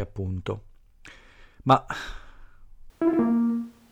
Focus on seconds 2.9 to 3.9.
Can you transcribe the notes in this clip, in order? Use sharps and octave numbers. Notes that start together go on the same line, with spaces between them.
E4
F4
E4
A#3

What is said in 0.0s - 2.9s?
appunto. Ma